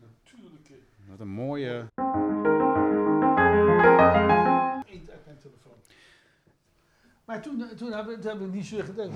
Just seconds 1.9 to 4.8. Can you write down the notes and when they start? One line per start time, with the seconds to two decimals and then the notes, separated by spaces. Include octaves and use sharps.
1.98 C4
2.14 G#2
2.29 G#3
2.44 D#3 A#4
2.60 C4
2.75 G#2
2.91 G#3
3.06 D#3
3.22 C4
3.37 F2 G#4
3.53 G#3
3.68 F3
3.79 G#4
3.84 C4 A#4
3.99 F2 D#5
4.14 G#3 F5
4.29 F3 G#5
4.45 C4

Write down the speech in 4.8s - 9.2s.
Eend uit mijn telefoon. Maar toen, toen hebben, toen hebben we niet zo gedacht.